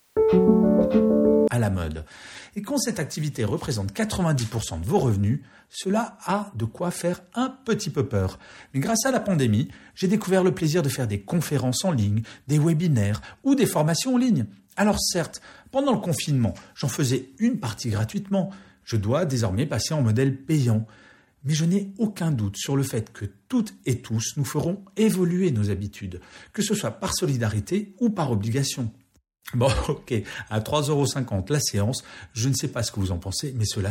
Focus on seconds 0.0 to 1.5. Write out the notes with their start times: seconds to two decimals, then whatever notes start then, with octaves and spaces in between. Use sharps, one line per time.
0.17 A4
0.32 F#3
0.47 A3
0.63 D4
0.78 C5
0.94 A3
1.10 D4
1.25 A4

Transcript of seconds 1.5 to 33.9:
à la mode. Et quand cette activité représente 90% de vos revenus, cela a de quoi faire un petit peu peur. Mais grâce à la pandémie, j'ai découvert le plaisir de faire des conférences en ligne, des webinaires ou des formations en ligne. Alors certes, pendant le confinement, j'en faisais une partie gratuitement. Je dois désormais passer en modèle payant. Mais je n'ai aucun doute sur le fait que toutes et tous nous ferons évoluer nos habitudes, que ce soit par solidarité ou par obligation. Bon, ok, à 3,50€ la séance, je ne sais pas ce que vous en pensez, mais cela